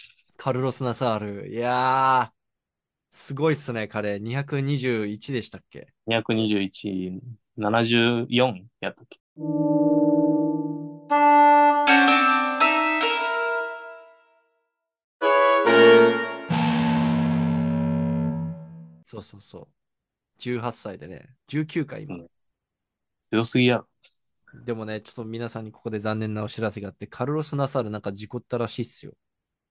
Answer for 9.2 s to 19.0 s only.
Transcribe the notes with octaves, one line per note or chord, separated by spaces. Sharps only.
D#3 E3 D4
D4
C#4 D4 F#4 C5
C4 D4
D#4 E5
E4 A#4
E4 G#4 B4 C#5
A#2 A3 A#3 C#4 A#4
E3 A#3 A5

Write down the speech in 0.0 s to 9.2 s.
カルロス・ナサール。いやー、すごいっすね、彼。221でしたっけ？221、74やったっけ？